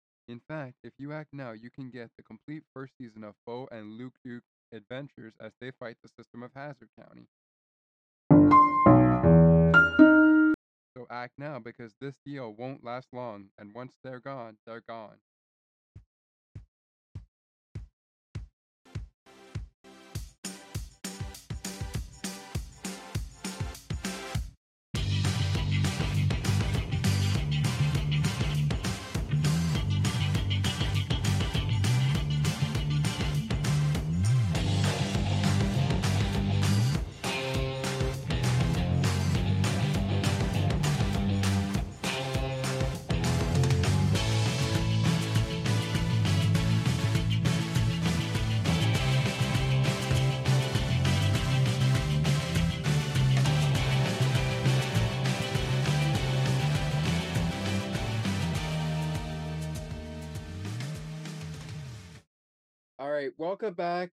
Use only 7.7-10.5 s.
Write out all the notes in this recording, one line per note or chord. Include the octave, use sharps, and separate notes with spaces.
G1
C6
B1
E2
F6
D#4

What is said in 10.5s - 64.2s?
So act now because this deal won't last long, and once they're gone, they're gone. Welcome back.